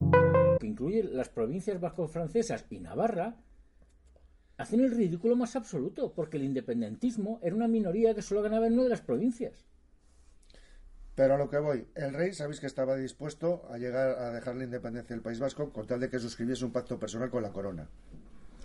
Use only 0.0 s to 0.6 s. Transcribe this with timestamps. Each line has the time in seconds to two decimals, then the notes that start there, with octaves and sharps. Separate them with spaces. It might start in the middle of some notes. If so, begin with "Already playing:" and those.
Already playing: F#2 C#3 E3
0.13 B4
0.34 C5